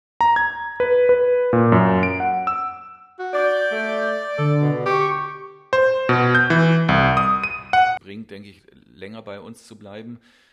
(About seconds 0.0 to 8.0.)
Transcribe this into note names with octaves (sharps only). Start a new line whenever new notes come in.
A#5
G#6
B4
B4
A#2
F#2
D7
F#5
E6
F#4
D5 G6
A3
D3 A4
B2
G4 C#6
C5
B2
G6
E3
C2
D#6
D#7
F#5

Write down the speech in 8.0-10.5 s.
bringt, denke ich, länger bei uns zu bleiben